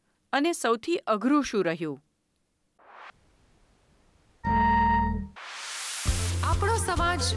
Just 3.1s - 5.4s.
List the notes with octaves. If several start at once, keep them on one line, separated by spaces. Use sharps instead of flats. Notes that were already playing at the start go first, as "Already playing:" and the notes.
D#1 G3 A3 A#5